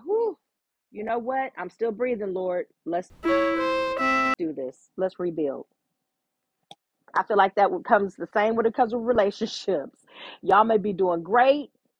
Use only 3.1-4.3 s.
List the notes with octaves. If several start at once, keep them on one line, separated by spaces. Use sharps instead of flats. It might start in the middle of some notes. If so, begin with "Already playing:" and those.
E4 C#5
C5
C4 E5